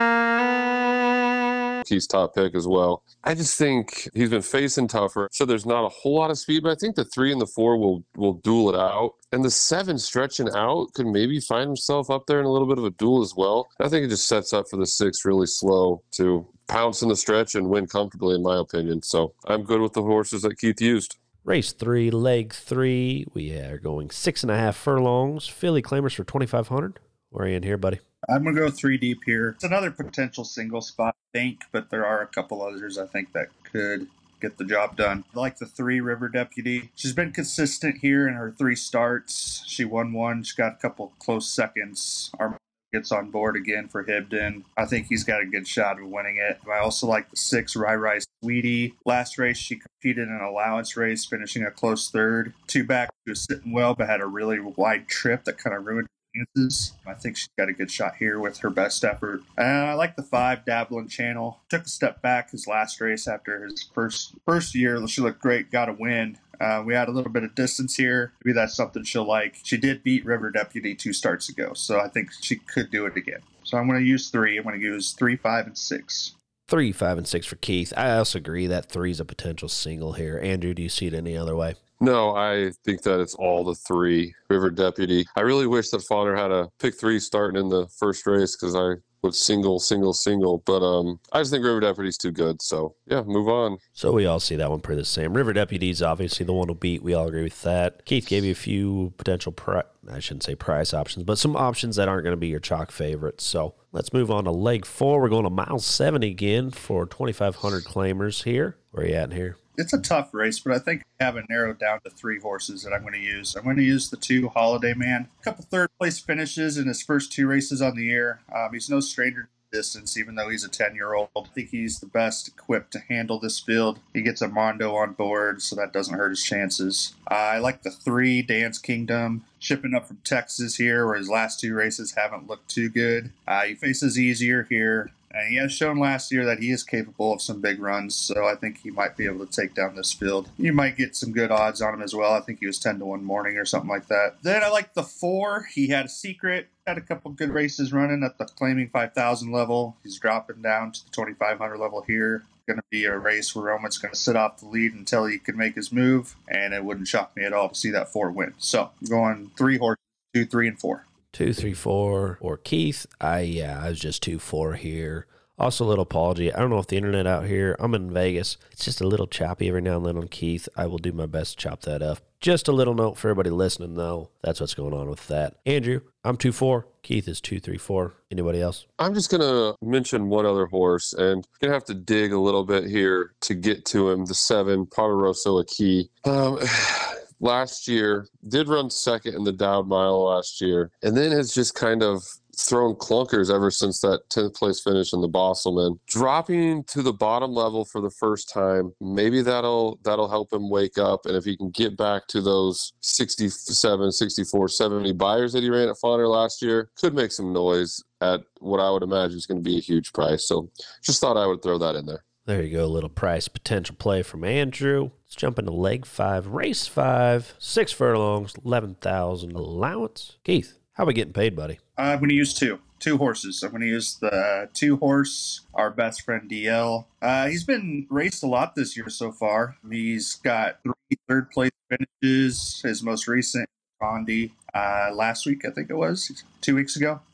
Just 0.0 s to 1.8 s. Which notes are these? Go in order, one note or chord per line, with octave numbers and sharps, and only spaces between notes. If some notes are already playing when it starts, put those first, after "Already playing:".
Already playing: A#3
B3